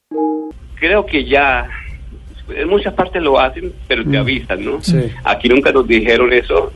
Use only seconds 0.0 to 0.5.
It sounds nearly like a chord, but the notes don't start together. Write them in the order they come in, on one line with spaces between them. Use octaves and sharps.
D#4 A#4 G#5